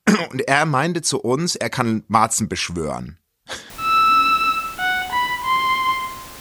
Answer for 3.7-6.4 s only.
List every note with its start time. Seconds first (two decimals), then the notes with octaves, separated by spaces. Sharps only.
3.82 E6
4.79 F#5
5.12 B5
5.45 C6